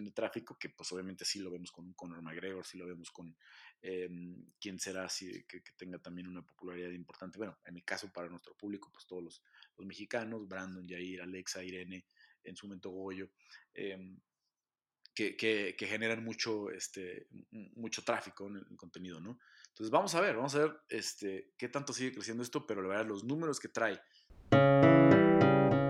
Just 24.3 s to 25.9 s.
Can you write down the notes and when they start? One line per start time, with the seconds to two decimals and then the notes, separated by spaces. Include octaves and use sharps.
24.52 C#3
24.83 E3
25.11 G3
25.41 C#3
25.71 C#3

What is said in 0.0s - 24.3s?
de tráfico, que pues obviamente sí lo vemos con Conor McGregor, sí lo vemos con eh, quién será, si, que, tenga también una popularidad importante. Bueno, en mi caso, para nuestro público, pues todos los, los mexicanos, Brandon, Jair, Alexa, Irene, en su momento Goyo. Em, que, generan mucho, este, mucho tráfico en el contenido, ¿no? Entonces vamos a ver, vamos a ver este, qué tanto sigue creciendo esto, pero la verdad los números que trae